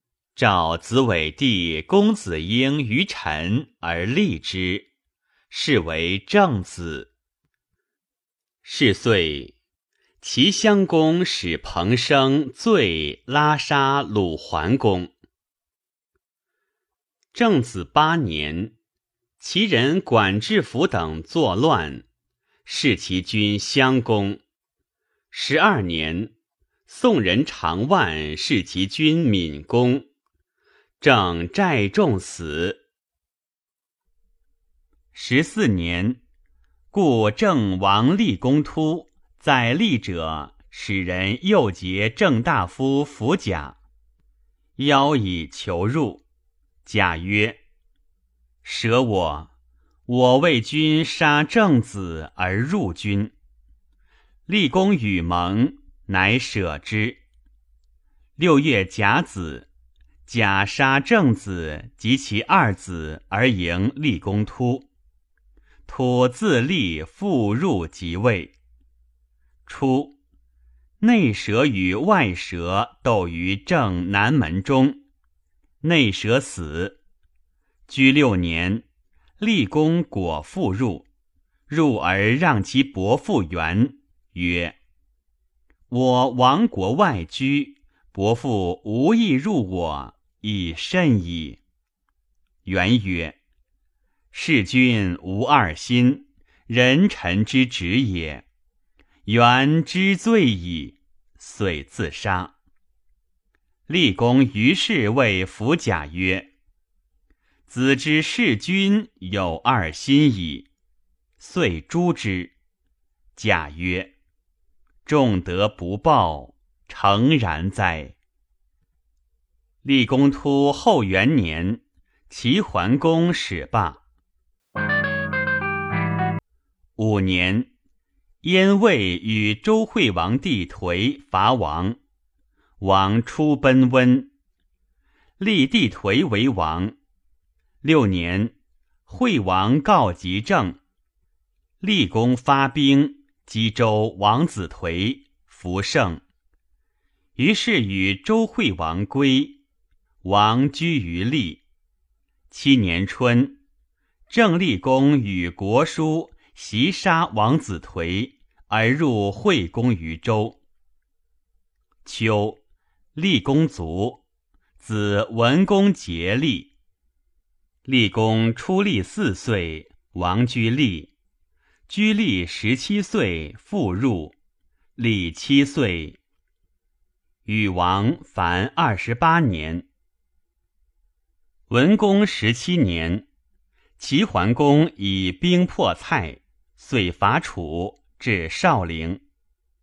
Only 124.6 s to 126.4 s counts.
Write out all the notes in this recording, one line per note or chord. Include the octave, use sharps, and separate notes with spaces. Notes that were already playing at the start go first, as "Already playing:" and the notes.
F#2 D#3 G#3 C5
D5
C#5
C5
C5
G4
G#2 E3 G3
F#4